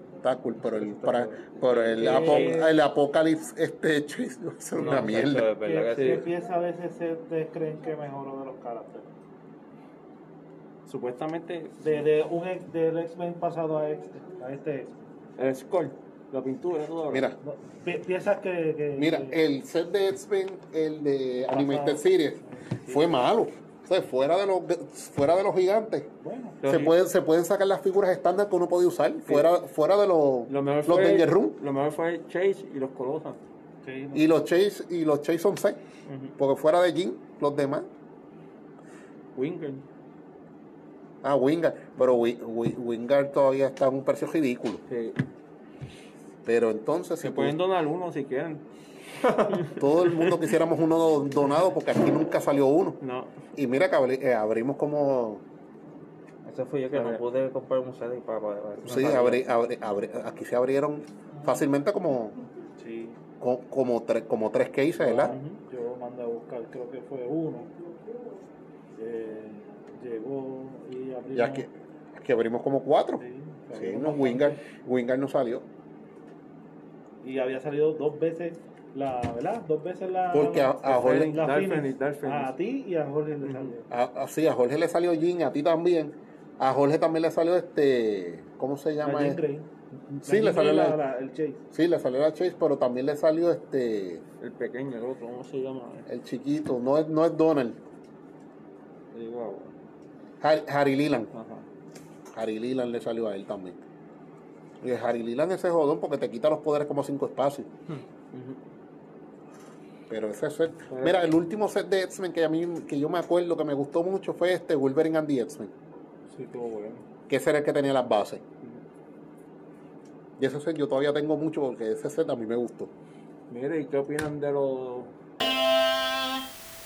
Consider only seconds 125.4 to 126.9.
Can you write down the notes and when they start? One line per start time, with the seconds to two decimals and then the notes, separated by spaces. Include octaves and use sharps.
125.41 C4 E5